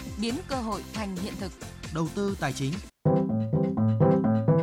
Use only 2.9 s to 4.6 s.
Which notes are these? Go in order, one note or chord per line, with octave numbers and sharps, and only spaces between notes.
E3 G3 C4
A2
E3 G3 C4
A2
E3 G3 C4
A2
E3